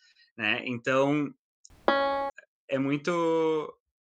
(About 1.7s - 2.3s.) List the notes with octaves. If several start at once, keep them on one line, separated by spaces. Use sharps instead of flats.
C#4